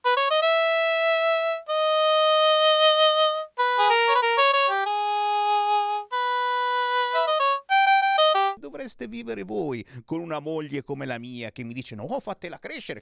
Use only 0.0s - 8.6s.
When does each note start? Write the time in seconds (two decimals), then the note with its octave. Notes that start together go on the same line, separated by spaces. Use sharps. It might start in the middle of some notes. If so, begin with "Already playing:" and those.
0.05 B4
0.17 C#5
0.30 D#5
0.42 E5
1.69 D#5
3.59 B4
3.79 G#4
3.90 A#4
4.09 C#5
4.15 B4
4.22 A#4
4.38 C#5
4.54 C#5
4.69 G4
4.86 G#4
6.13 B4
7.15 E5
7.27 D#5
7.40 C#5
7.71 G5
7.87 G5
8.02 G5
8.18 D#5
8.35 G4